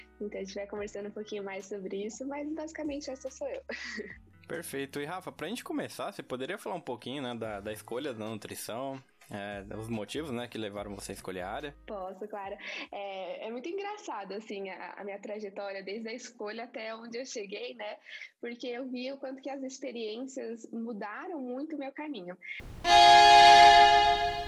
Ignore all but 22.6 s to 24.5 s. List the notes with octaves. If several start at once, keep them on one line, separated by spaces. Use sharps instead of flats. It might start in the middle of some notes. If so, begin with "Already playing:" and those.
F4 G#4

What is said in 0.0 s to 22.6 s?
então a gente vai conversando um pouquinho mais sobre isso, mas basicamente essa sou eu. Perfeito. E Rafa, pra gente começar, você poderia falar um pouquinho né, da, da escolha da nutrição, é, os motivos, né, que levaram você a escolher a área? Posso, claro. É, é muito engraçado, assim, a, a, minha trajetória, desde a escolha até onde eu cheguei, né, porque eu vi o quanto que as experiências mudaram muito o meu caminho.